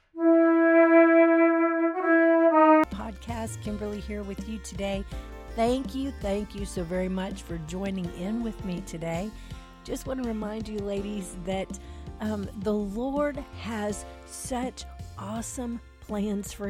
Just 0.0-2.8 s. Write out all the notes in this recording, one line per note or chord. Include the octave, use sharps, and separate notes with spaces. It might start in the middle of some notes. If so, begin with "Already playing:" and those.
E4
F#4
E4
D#4